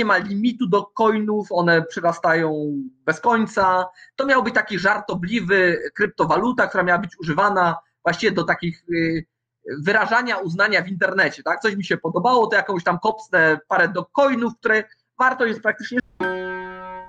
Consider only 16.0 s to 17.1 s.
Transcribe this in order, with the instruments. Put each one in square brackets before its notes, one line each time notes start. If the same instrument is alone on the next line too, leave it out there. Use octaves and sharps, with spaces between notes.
[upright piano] F#3 G6